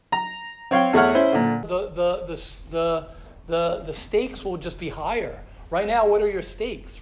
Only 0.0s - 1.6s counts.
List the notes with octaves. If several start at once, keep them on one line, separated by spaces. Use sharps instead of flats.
A#5
C4 C#5 F5 G5
E2 A3 E4 C#5 F#5 F6
C#4 E4 C5
A#2 D3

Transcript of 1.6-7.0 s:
The the the the the, the stakes will just be higher. Right now, what are your stakes?